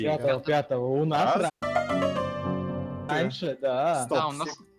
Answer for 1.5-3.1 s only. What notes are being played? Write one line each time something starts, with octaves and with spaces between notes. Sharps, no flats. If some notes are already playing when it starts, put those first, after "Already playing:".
G1 D5 E5
D#5 F5
F#2 C#3 F#3 D5 E5
C#5 D#5
G1 C5 D5
F#2 C#3 F#3
G1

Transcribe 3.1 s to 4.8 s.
раньше, да. Стоп. Да, у нас,